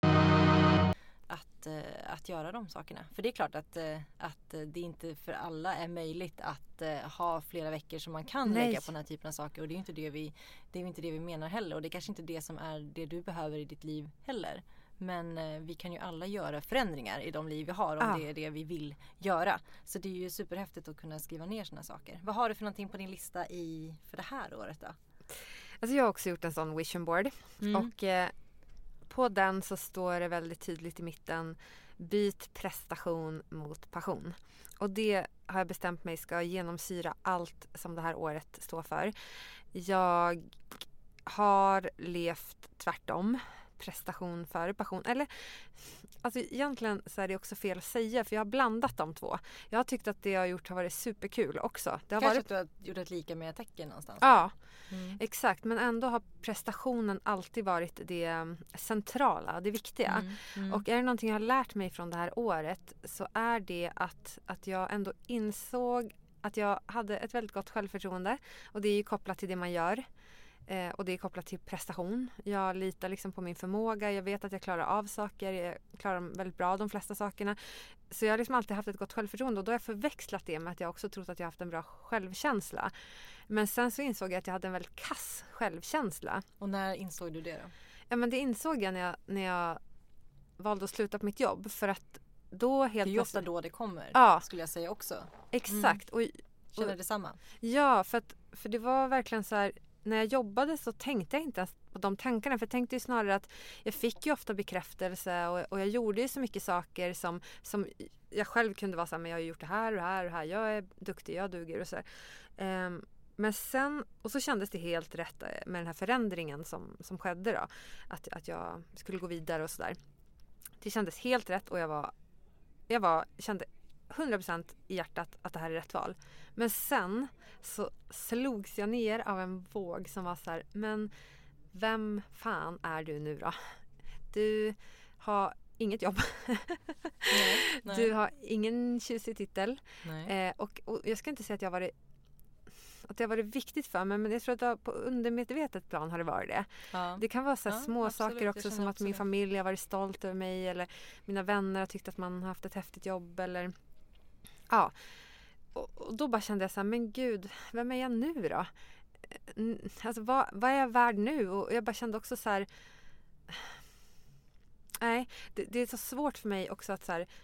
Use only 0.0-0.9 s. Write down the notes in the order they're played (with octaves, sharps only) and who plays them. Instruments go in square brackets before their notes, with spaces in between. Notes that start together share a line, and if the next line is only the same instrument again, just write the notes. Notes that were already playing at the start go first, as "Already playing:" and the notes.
[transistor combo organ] F#2 D#3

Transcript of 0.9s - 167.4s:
att, eh, att göra de sakerna. För det är klart att, eh, att det inte för alla är möjligt att eh, ha flera veckor som man kan Nej. lägga på den här typen av saker. Och det är inte det, vi, det är inte det vi menar heller. Och det är kanske inte det som är det du behöver i ditt liv heller. Men vi kan ju alla göra förändringar i de liv vi har om ja. det är det vi vill göra. Så det är ju superhäftigt att kunna skriva ner sådana saker. Vad har du för någonting på din lista i, för det här året då? Alltså jag har också gjort en sån vision board. Mm. Och på den så står det väldigt tydligt i mitten Byt prestation mot passion. Och det har jag bestämt mig ska genomsyra allt som det här året står för. Jag har levt tvärtom prestation före passion. Eller alltså egentligen så är det också fel att säga för jag har blandat de två. Jag har tyckt att det jag har gjort har varit superkul också. Det har Kanske varit... att du har gjort ett lika med tecken någonstans? Ja, mm. exakt. Men ändå har prestationen alltid varit det mm, centrala, det viktiga. Mm. Mm. Och är det någonting jag har lärt mig från det här året så är det att, att jag ändå insåg att jag hade ett väldigt gott självförtroende och det är ju kopplat till det man gör. Eh, och det är kopplat till prestation. Jag litar liksom på min förmåga. Jag vet att jag klarar av saker. Jag klarar väldigt bra de flesta sakerna. Så jag har liksom alltid haft ett gott självförtroende och då har jag förväxlat det med att jag också trott att jag haft en bra självkänsla. Men sen så insåg jag att jag hade en väldigt kass självkänsla. Och när insåg du det då? Ja men det insåg jag när jag, när jag valde att sluta på mitt jobb för att då Det helt är ju ofta då det kommer Ja. skulle jag säga också. Exakt. Och, Känner och, detsamma? ja, för, att, för det var verkligen så här. När jag jobbade så tänkte jag inte ens på de tankarna. För jag tänkte ju snarare att jag fick ju ofta bekräftelse och, och jag gjorde ju så mycket saker som, som jag själv kunde vara så här, men jag har ju gjort det här och det här och det här. Jag är duktig, jag duger och så här. Ehm, men sen, och så kändes det helt rätt eh, med den här förändringen som, som skedde då. Att, att jag skulle gå vidare och sådär. Det kändes helt rätt och jag var, jag var, kände 100% i hjärtat att det här är rätt val. Men sen så slogs jag ner av en våg som var så här, men vem fan är du nu då? Du har inget jobb. Nej. Du har ingen tjusig titel. Nej. Eh, och, och jag ska inte säga att jag varit att det har varit viktigt för mig men jag tror att har- på undermedvetet plan har det varit det. Ja. Det kan vara så Ja, små absolut, saker jag också som att min familj har varit stolt över mig eller mina vänner har tyckt att man har haft ett häftigt jobb eller ja. Och, då bara kände jag så här, men gud, vem är jag nu då? Alltså vad, vad är jag värd nu? Och jag bara kände också så här Nej, det, det är så svårt för mig också att så här,